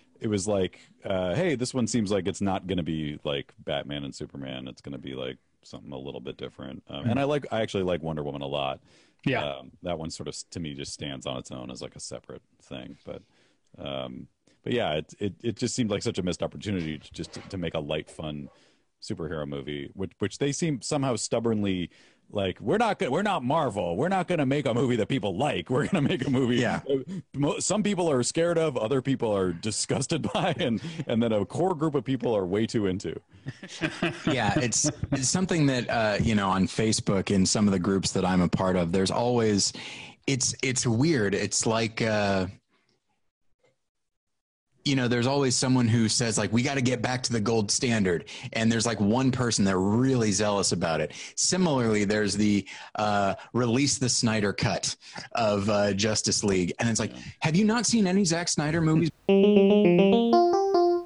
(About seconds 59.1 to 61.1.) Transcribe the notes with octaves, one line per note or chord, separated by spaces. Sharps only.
G3
G#3
G3
G#3
F3
G3
A#3
F4
G4
F4